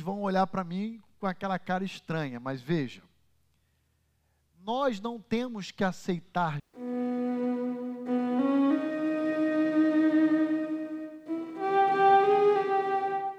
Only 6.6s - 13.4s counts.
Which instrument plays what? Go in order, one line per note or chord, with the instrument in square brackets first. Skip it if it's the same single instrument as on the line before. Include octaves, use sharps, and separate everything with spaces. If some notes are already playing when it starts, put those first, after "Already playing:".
[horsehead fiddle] B3
B3
C#4
D#4
E4
G4
G4
G#4
G4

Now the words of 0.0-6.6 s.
vão olhar para mim com aquela cara estranha, mas veja, nós não temos que aceitar